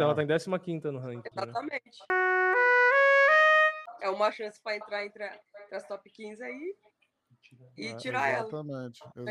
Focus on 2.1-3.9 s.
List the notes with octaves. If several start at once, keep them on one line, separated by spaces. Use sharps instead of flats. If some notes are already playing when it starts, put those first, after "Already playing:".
Already playing: F#4
B4
C#5
D#5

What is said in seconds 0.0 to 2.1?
ela tá em 15 no ranking. né? Exatamente.